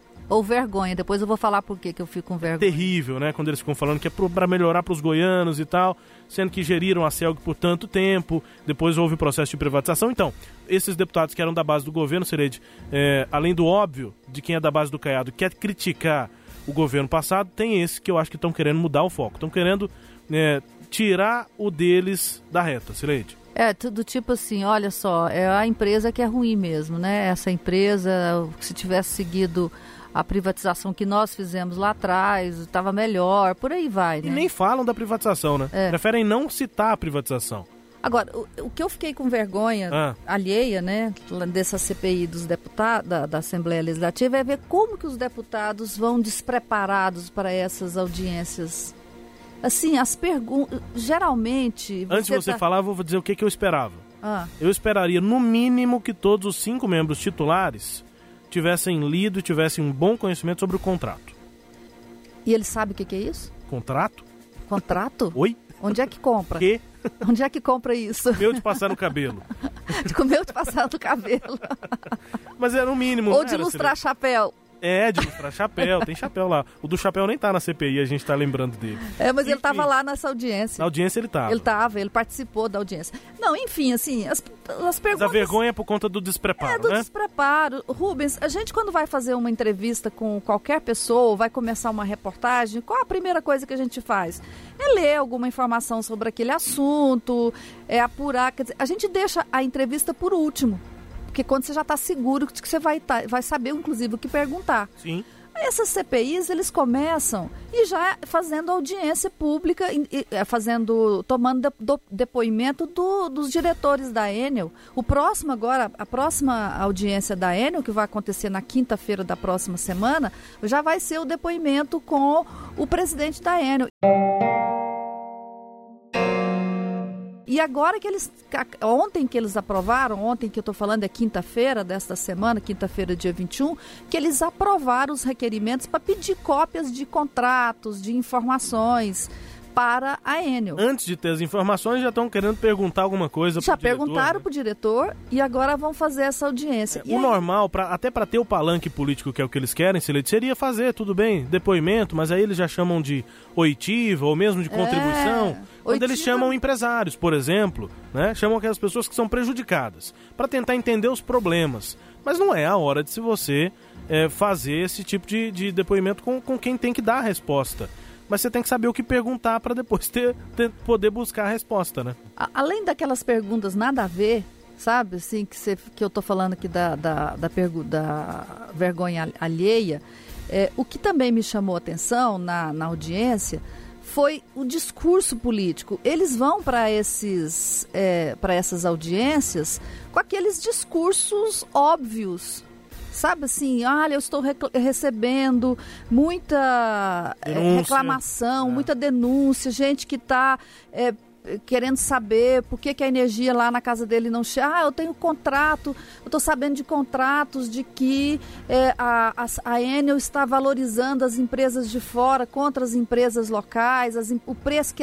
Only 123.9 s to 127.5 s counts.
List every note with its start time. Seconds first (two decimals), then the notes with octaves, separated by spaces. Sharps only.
124.03 G3
124.41 A#3
126.14 A#2 F#3 A#3 C4 G#5 A#5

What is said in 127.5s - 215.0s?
E agora que eles, ontem que eles aprovaram, ontem que eu estou falando é quinta-feira desta semana, quinta-feira, dia 21, que eles aprovaram os requerimentos para pedir cópias de contratos, de informações informações para a Enel. Antes de ter as informações, já estão querendo perguntar alguma coisa Já perguntaram né? para o diretor e agora vão fazer essa audiência. É, o aí? normal, pra, até para ter o palanque político que é o que eles querem, seria fazer, tudo bem, depoimento, mas aí eles já chamam de oitiva ou mesmo de é, contribuição. É, quando oitiva... eles chamam empresários, por exemplo, né? chamam aquelas pessoas que são prejudicadas, para tentar entender os problemas. Mas não é a hora de se você é, fazer esse tipo de, de depoimento com, com quem tem que dar a resposta mas você tem que saber o que perguntar para depois ter, ter, poder buscar a resposta, né? Além daquelas perguntas nada a ver, sabe, assim, que, que eu tô falando aqui da, da, da, da vergonha alheia, é, o que também me chamou a atenção na, na audiência foi o discurso político. Eles vão para esses é, para essas audiências com aqueles discursos óbvios sabe assim, olha, eu estou recebendo muita eh, denúncia. reclamação, é. muita denúncia, gente que está é, querendo saber por que, que a energia lá na casa dele não chega. Ah, eu tenho contrato, eu estou sabendo de contratos de que é, a, a, a Enel está valorizando as empresas de fora contra as empresas locais, as, o preço que